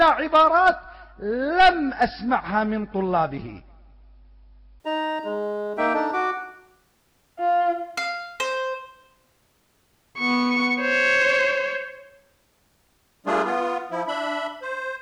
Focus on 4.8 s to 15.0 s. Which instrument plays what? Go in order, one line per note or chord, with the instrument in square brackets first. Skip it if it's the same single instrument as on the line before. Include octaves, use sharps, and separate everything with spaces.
[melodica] D#4 A#5
G#3
A#3 D#4 E5 G5
D4 D#4 A4
F#4 D6
[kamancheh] F4
[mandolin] F5
C5
[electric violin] B3 C#6
C5 C#5
[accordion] G3 A3 A#3 D4 F4 G#4
B3 F4
F3 E4
D4 E5 B5
C5